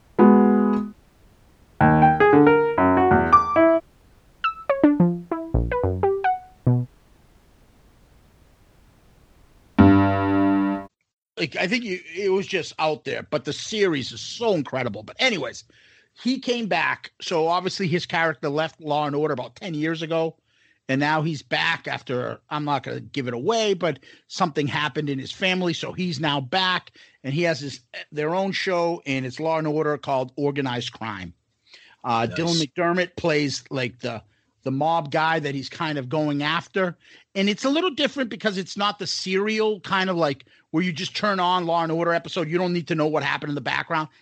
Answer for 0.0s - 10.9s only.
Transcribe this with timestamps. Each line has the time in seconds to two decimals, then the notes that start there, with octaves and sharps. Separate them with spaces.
0.19 G#3 B3 F#4
1.81 D#2
2.02 G5
2.20 G#4
2.33 D3
2.47 A#4
2.78 F#2
2.97 F#4
3.11 E2
3.33 D6
3.56 E4
4.44 E6
4.70 C#5
4.84 D4
5.00 F3
5.31 E4
5.54 A#1
5.72 B4
5.84 F#2
6.03 G4
6.24 F#5
6.67 B2
9.79 G2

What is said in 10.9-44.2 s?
like I think you, it was just out there. But the series is so incredible. But anyways, he came back. So obviously his character left Law and Order about ten years ago and now he's back after I'm not going to give it away, but something happened in his family, so he's now back, and he has his their own show, and it's Law and Order called Organized Crime. Uh, Nice. Dylan McDermott plays like the the mob guy that he's kind of going after. And it's a little different because it's not the serial kind of like where you just turn on Law and Order episode. You don't need to know what happened in the background.